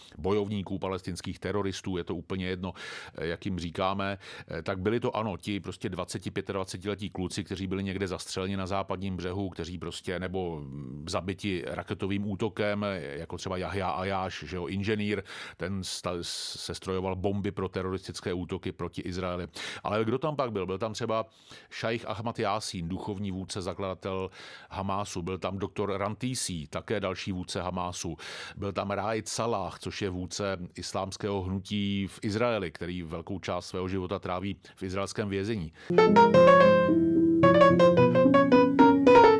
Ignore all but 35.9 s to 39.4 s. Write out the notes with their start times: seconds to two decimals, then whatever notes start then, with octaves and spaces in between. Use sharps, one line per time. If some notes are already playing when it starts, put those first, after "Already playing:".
Already playing: F3
35.98 A4
36.07 G#3
36.16 A#4
36.34 F3 C5
36.47 C#5
36.60 G#3 C5
36.88 E4
37.15 E4
37.43 F3 C#5
37.54 D5
37.61 C#5
37.70 F3
37.79 C5
37.97 B2 B4
38.15 C5
38.25 C#4
38.34 C#5
38.52 C#4 B4
38.79 C#4 A#4
39.06 C#4 B4
39.15 A#4
39.24 A4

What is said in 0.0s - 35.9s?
bojovníků, palestinských teroristů, je to úplně jedno, eh, jak jim říkáme, eh, tak byli to ano, ti prostě 25-20 letí kluci, kteří byli někde zastřeleni na západním břehu, kteří prostě nebo zabiti raketovým útokem, eh, jako třeba Jahja Ajáš, že jo, inženýr, ten se strojoval bomby pro teroristické útoky proti Izraeli. Ale kdo tam pak byl? Byl tam třeba šajch Ahmad Yassin, duchovní vůdce, zakladatel Hamásu, byl tam doktor Rantisi, také další vůdce Hamásu, byl tam Raid Salah, což je vůdce islámského hnutí v Izraeli, který velkou část svého života tráví v izraelském vězení.